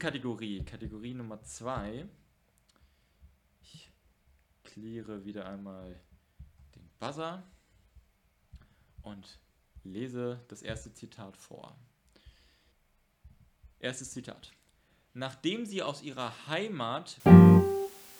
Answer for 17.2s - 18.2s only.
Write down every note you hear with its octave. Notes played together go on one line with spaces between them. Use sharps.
G2 F3 A#3 G4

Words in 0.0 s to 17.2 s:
Kategorie, Kategorie Nummer zwei. Ich cleare wieder einmal den Buzzer und lese das erste Zitat vor. Erstes Zitat. Nachdem sie aus ihrer Heimat